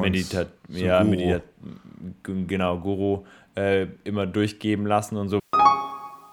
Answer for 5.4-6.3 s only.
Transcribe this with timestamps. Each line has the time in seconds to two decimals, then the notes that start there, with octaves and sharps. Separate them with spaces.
5.53 D#6
5.59 G#5
5.65 C#6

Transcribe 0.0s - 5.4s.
Medita so ja, Medita genau, Guru äh, immer durchgeben lassen und so.